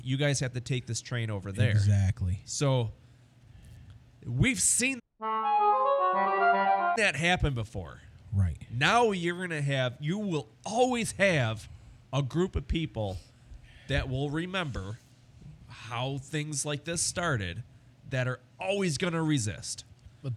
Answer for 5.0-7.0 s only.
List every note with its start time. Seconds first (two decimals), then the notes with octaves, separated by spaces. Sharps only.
5.22 A3
5.43 G#5
5.59 G#4
5.72 C5
5.85 C#5
6.00 F#4
6.14 G3
6.26 G4
6.40 F5
6.53 G3
6.66 G5
6.79 F4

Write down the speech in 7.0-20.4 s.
that happen before. Right. Now you're going to have you will always have a group of people that will remember how things like this started that are always going to resist. But